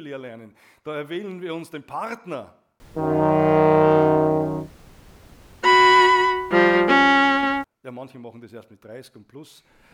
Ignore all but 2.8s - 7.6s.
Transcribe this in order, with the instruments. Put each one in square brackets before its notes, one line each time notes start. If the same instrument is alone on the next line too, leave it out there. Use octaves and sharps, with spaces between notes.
[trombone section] F#2 D#3
[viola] F#4 B5
F3 G3
C#4